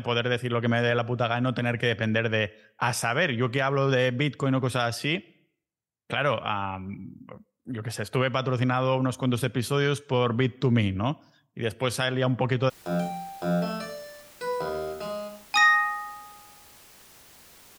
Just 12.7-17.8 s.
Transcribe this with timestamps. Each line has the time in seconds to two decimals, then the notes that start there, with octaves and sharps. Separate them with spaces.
12.86 F2
12.99 G5
13.42 F2
13.62 A3
13.80 D5
14.41 B4
14.61 D#2
15.01 G#3
15.54 G#5 D#6 A#6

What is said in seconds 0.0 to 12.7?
poder decir lo que me dé la puta gana y no tener que depender de, a saber, yo que hablo de Bitcoin o cosas así, claro, yo que sé, estuve patrocinado unos cuantos episodios por Bit2Me, ¿no? Y después salía un poquito